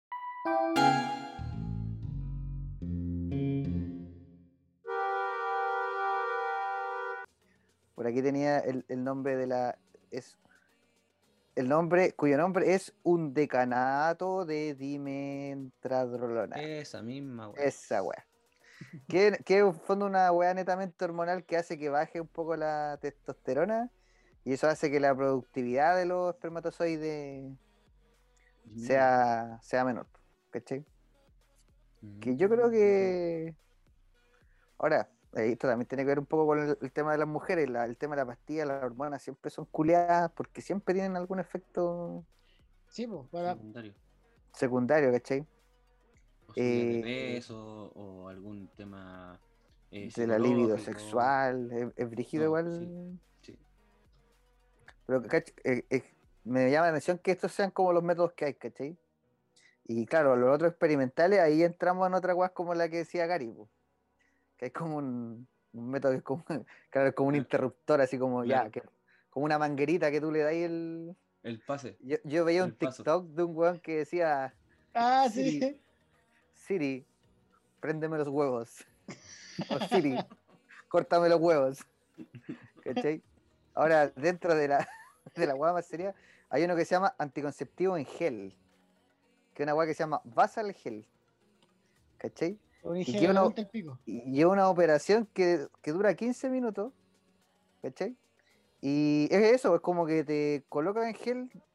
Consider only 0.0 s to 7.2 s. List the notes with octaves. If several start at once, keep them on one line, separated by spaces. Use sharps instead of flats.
B5
E4 G5 D6
C#3 B3 F5 G5 G#5
D#1
A1
F#1
F2
C#3
F2
G4 A#4 B4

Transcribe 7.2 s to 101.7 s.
Por aquí tenía el, el nombre de la es el nombre cuyo nombre es un decanato de dimentradrolona. Esa misma, weón. Esa weá. Que, que es en fondo una weá netamente hormonal que hace que baje un poco la testosterona y eso hace que la productividad de los espermatozoides sea, sea menor. ¿Cachai? Que yo creo que. Ahora, eh, esto también tiene que ver un poco con el, el tema de las mujeres. la- el tema de la pastilla, las hormonas siempre son culeadas porque siempre tienen algún efecto Sí, pues, para, Secundario. secundario, ¿cachai? O subida Eh, de peso o algún tema eh, de la libido sexual. Es, es brígido No, igual. sí. Pero eh, eh, me llama la atención que estos sean como los métodos que hay, ¿cachai? Y claro, los otros experimentales, ahí entramos en otra cosa como la que decía Gary, po. que es como un, un método que es como, claro, es como un interruptor, así como ya, que, como una manguerita que tú le das el. El pase. Yo, yo veía un paso. TikTok de un weón que decía, Ah, sí. Sí. Siri, préndeme los huevos. O Siri, córtame los huevos. ¿Cachai? Ahora, dentro de la, de la hueá más seria, hay uno que se llama anticonceptivo en gel. Que es una hueá que se llama Basal Gel. ¿Cachai? Un que ingeniero uno- el pico. Y lleva una operación que, que dura 15 minutos. ¿Cachai? Y es eso, es como que te colocan en gel